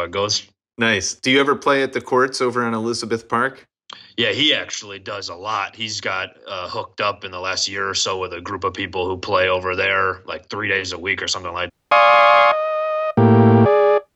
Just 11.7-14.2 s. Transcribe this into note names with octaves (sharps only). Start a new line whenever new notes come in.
D5 F5 G#5 C6 C#6 D#6
D#5
A2 A#3 G4
G#4 D5